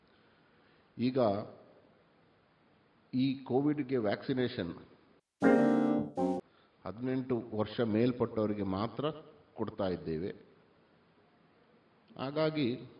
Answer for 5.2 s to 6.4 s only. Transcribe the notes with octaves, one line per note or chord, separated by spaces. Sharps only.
C#3 G3 A#3 C4 D#4
D3
F#2 C4 F#4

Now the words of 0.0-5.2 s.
ಈಗ ಈ ಕೋವಿಡ್ಗೆ ವ್ಯಾಕ್ಸಿನೇಷನ್